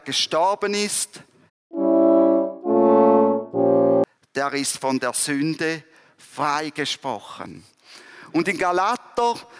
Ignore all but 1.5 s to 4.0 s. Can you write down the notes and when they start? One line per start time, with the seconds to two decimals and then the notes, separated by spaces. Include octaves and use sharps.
1.74 G3 C#4 E4
2.65 A#2 A3 C#4 F4
3.54 A#2 F3 C#4 G4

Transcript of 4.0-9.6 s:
der ist von der Sünde freigesprochen. Und in Galater